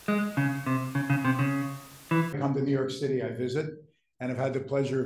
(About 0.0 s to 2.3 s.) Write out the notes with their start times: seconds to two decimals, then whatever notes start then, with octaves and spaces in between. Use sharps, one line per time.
0.08 G#3
0.37 C#3
0.66 C3
0.95 C#3
1.10 C#3
1.25 C3
1.39 C#3
2.11 E3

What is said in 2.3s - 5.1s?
come to New York City, I visit and I've had the pleasure